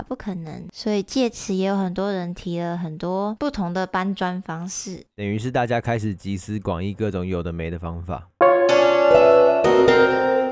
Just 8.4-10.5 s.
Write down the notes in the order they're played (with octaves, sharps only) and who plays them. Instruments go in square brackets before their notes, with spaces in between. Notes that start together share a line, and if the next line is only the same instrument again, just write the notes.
[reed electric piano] F4 C#5
[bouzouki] C#4 D4
[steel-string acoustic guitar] B4 E5
[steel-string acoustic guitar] C4 F#4 A#4 [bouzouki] D#5
[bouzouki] C4 [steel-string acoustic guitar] A#4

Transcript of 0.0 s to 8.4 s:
不可能。所以借此也有很多人提了很多不同的搬砖方式，等于是大家开始集思广益各种有的没的方法。